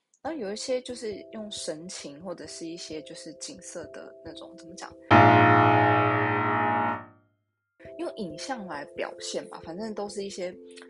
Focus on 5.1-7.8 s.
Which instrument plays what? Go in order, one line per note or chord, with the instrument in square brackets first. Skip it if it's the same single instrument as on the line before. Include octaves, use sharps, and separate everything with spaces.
[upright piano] A#1 G#2 G#3 F4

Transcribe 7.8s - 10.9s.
用影像来表现吧，反正都是一些